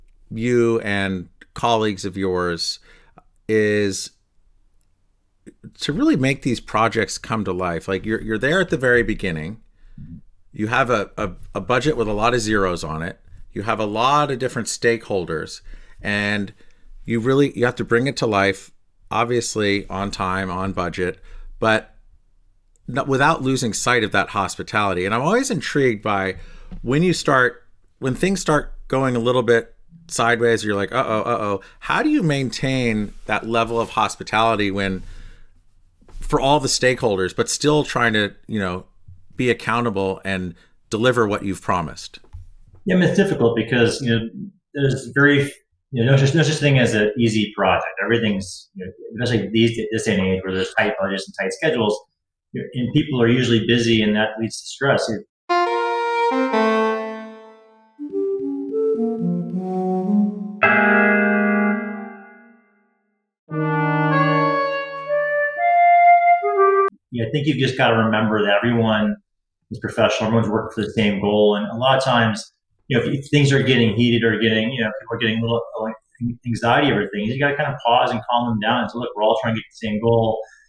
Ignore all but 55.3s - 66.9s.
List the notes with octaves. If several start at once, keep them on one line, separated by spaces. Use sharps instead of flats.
F4
A#4
C4
A3
D4
G4
C#4
A4
A#3
F3
F#3
G#3
G#3 A#3 G4 G#4 E5
D#3 D4
C#5
D5
F5
G#4
G4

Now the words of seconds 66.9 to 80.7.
You know, I think you've just got to remember that everyone is professional. Everyone's working for the same goal, and a lot of times, you know, if things are getting heated or getting you know people are getting a little anxiety over things, you got to kind of pause and calm them down and say, look, we're all trying to get the same goal